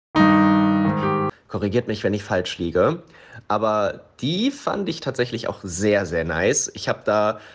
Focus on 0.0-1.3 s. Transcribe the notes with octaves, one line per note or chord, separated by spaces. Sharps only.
G2 D#3 D#4
G#2 D#3
G4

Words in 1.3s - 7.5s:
Korrigiert mich, wenn ich falsch liege. Aber die fand ich tatsächlich auch sehr, sehr nice. Ich habe da